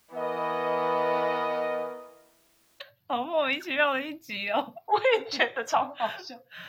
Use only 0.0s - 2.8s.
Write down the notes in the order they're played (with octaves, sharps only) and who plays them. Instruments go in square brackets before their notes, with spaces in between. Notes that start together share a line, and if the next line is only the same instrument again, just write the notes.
[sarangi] E3 [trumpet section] B3 A#4 D#5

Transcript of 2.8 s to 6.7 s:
好莫名其妙的一集哦。我也觉得超好笑。